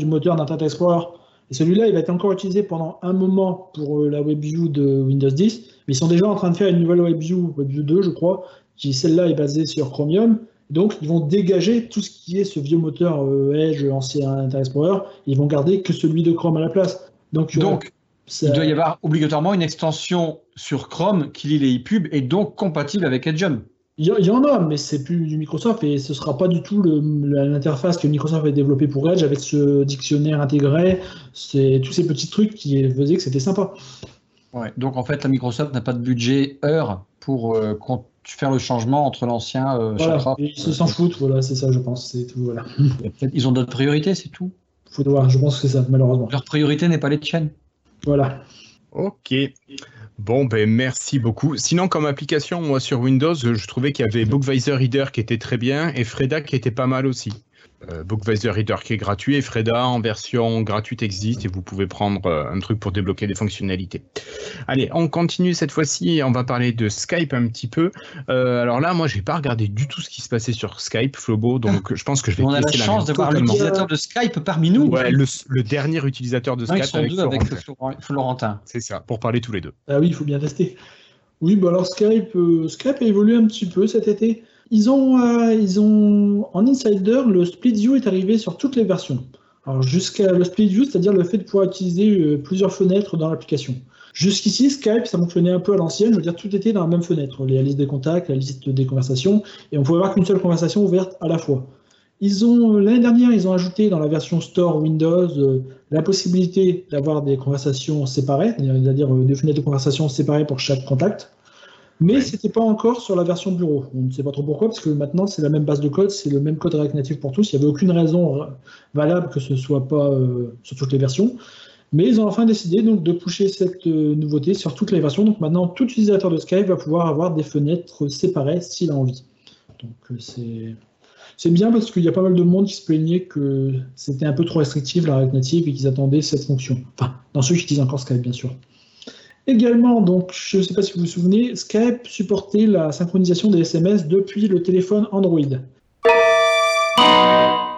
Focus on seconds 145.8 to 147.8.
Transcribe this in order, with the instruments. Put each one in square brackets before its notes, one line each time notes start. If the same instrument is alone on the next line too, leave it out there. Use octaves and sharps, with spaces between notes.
[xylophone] A#4 A#5 [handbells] E5 A6 [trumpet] D6
[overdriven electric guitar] B3 D#4 [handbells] B5 C6 D#6 [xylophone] F#7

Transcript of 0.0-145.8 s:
du moteur d'Internet Explorer. Et celui-là, il va être encore utilisé pendant un moment pour euh, la WebView de Windows 10, mais ils sont déjà en train de faire une nouvelle WebView, WebView 2, je crois, qui celle-là est basée sur Chromium. Donc, ils vont dégager tout ce qui est ce vieux moteur euh, Edge, ancien Internet Explorer, ils vont garder que celui de Chrome à la place. Donc, ça- il doit y avoir obligatoirement une extension sur Chrome qui lit les ePubs et donc compatible avec Edgem. il y, en a, mais c'est plus du Microsoft et ce sera pas du tout l'interface que Microsoft avait développée pour Edge avec ce dictionnaire intégré, c'est tous ces petits trucs qui faisaient que c'était sympa. Donc en fait, la Microsoft n'a pas de budget heure pour euh, faire le changement entre l'ancien euh, Voilà, ils se s'en foutent, voilà, c'est ça, je pense, c'est tout, voilà. Ils ont d'autres priorités, c'est tout. Faut voir, je pense que c'est ça, malheureusement. Leur priorité n'est pas les chaînes. Voilà. Ok. Bon, ben merci beaucoup. Sinon, comme application, moi sur Windows, je trouvais qu'il y avait Bookvisor Reader qui était très bien et Freda qui était pas mal aussi. Euh, Bookvisor Reader qui est gratuit et Freda en version gratuite existe et vous pouvez prendre euh, un truc pour débloquer des fonctionnalités. Allez, on continue cette fois-ci et on va parler de Skype un petit peu. Euh, alors là, moi, j'ai pas regardé du tout ce qui se passait sur Skype, Flobo, donc je pense que je vais On a la chance d'avoir l'utilisateur de Skype parmi nous. Ouais, le, le dernier utilisateur de Non, ils Skype sont avec deux avec Florentin. Florent- Florentin. C'est ça, pour parler tous les deux. Ah oui, il faut bien tester. Oui, bah alors Skype, euh, Skype a évolué un petit peu cet été. Ils ont, euh, ils ont, en insider, le split view est arrivé sur toutes les versions. Alors jusqu'à le split view, c'est-à-dire le fait de pouvoir utiliser euh, plusieurs fenêtres dans l'application. Jusqu'ici, Skype, ça fonctionnait un peu à l'ancienne, je veux dire, tout était dans la même fenêtre, la liste des contacts, la liste des conversations, et on pouvait avoir qu'une seule conversation ouverte à la fois. Ils ont l'année dernière, ils ont ajouté dans la version Store Windows euh, la possibilité d'avoir des conversations séparées, c'est-à-dire euh, des fenêtres de conversation séparées pour chaque contact. Mais Ouais. c'était pas encore sur la version bureau. On ne sait pas trop pourquoi, parce que maintenant c'est la même base de code, c'est le même code React Native pour tous. Il n'y avait aucune raison valable que ce soit pas euh, sur toutes les versions. Mais ils ont enfin décidé donc de pousser cette euh, nouveauté sur toutes les versions. Donc maintenant, tout utilisateur de Skype va pouvoir avoir des fenêtres séparées s'il a envie. Donc euh, c'est c'est bien parce qu'il y a pas mal de monde qui se plaignait que c'était un peu trop restrictif la React Native et qu'ils attendaient cette fonction. Enfin, dans ceux qui utilisent encore Skype, bien sûr. Également, donc, je ne sais pas si vous vous souvenez, Skype supportait la synchronisation des SMS depuis le téléphone Android.